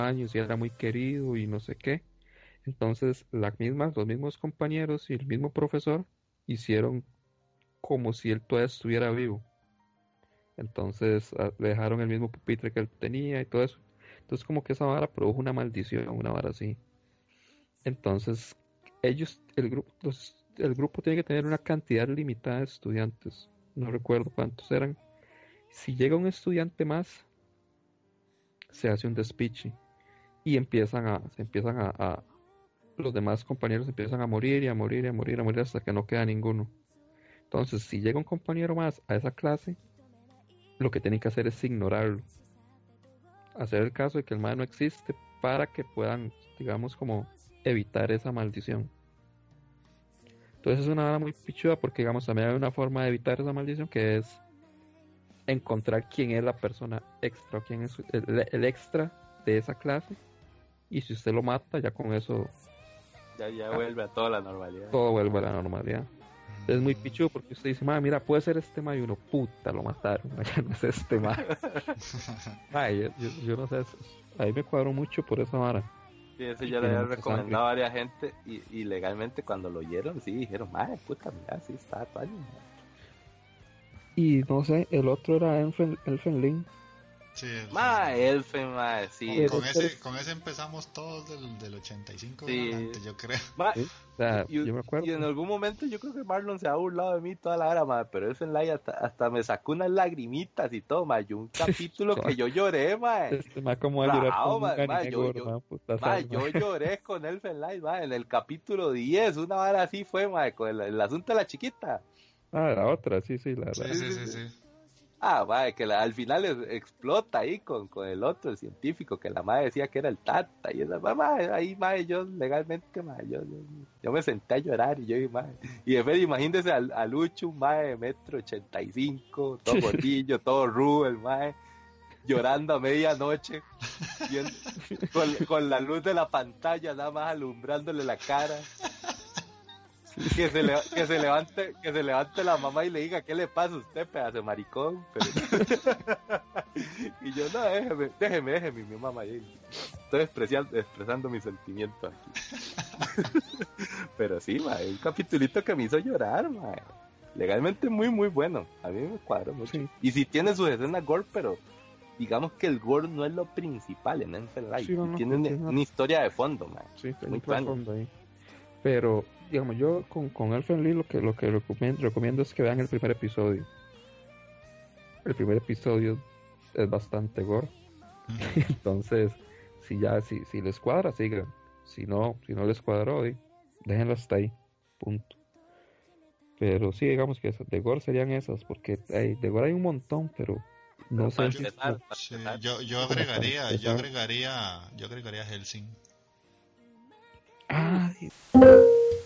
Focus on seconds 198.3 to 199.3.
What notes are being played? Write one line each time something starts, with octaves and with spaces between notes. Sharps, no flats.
C4
C5
A#4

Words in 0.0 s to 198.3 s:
de años y era muy querido y no sé qué. Entonces las mismas, los mismos compañeros y el mismo profesor hicieron como si él todavía estuviera vivo. Entonces ah, le dejaron el mismo pupitre que él tenía y todo eso. Entonces como que esa vara produjo una maldición, una vara así. Entonces ellos, el grupo, el grupo tiene que tener una cantidad limitada de estudiantes. No recuerdo cuántos eran. Si llega un estudiante más, se hace un despiche y empiezan a, se empiezan a, los demás compañeros empiezan a morir y a morir y a morir y a morir hasta que no queda ninguno. Entonces, si llega un compañero más a esa clase, lo que tienen que hacer es ignorarlo. Hacer el caso de que el mal no existe para que puedan, digamos, como evitar esa maldición. Entonces es una hora muy pichuda porque, digamos, también hay una forma de evitar esa maldición que es encontrar quién es la persona extra o quién es el, extra de esa clase. Y si usted lo mata, ya con eso. Ya, ya vuelve a toda la normalidad. Todo vuelve a la normalidad. Es muy pichudo porque usted dice, mira, puede ser este ma y uno, puta, lo mataron, ya no es este ma. yo, no sé, ahí me cuadro mucho por esa vara. Sí, ese ya le había recomendado a varias gente y, legalmente cuando lo oyeron, sí, dijeron, madre, puta, mira, sí está actual. Y no sé, el otro era Elfen, Elfen Link. Sí, ma, Elfen, ma, sí. Con ese, con ese empezamos todos del, del 85 sí. adelante, yo creo. y, yo me acuerdo. y en algún momento yo creo que Marlon se ha burlado de mí toda la hora, ma, pero Elfen Light hasta, hasta me sacó unas lagrimitas y todo, ma, yo un capítulo que yo lloré, ma. Este, ma, como a llorar con ma, ma, yo, yo, ma, yo lloré con Elfen Light, ma, en el capítulo 10, una hora así fue, ma, con el, el asunto de la chiquita. Ah, la otra, sí, sí, la sí, sí, sí, sí. Ah, madre, que al final explota ahí con, con el otro, el científico, que la madre decía que era el Tata. Y esa madre, ahí, madre, yo legalmente, madre, yo, yo, me senté a llorar y yo, madre. Y de vez, imagínese a, a Lucho, un madre de metro ochenta y cinco, todo gordillo, todo rubel, madre, llorando a medianoche, con, con la luz de la pantalla nada más alumbrándole la cara que se, que se levante que se levante la mamá y le diga qué le pasa a usted pedazo de maricón y yo no déjeme déjeme déjeme mi mamá estoy expresando, expresando mis sentimientos aquí. Pero sí ma, un capitulito que me hizo llorar ma. legalmente muy muy bueno. A mí me cuadra mucho. Y si tiene sus escenas gore pero digamos que el gore no es lo principal en Enfer Light. Tiene una, historia de fondo ma. sí, muy fondo ahí pero digamos, yo con, con Elfen Lee lo que, lo que recomiendo, es que vean el primer episodio. El primer episodio es bastante gore. Entonces, si ya, si, si les cuadra, sigan. Si no, si no les cuadra hoy, déjenlo hasta ahí. Punto. Pero sí, digamos que de Gore serían esas, porque hay, de Gore hay un montón, pero no sé. yo, yo agregaría, yo agregaría, yo agregaría Helsing. Ay,